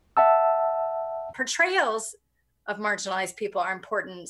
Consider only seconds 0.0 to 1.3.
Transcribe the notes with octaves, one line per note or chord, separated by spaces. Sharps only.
E5 F#5 A5 E6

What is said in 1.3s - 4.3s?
Portrayals of marginalized people are important.